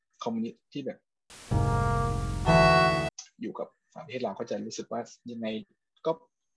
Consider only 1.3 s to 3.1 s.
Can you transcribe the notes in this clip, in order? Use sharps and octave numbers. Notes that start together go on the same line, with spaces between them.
F1 C2 G#2 A#3
D2 E3 F#4 E5 A5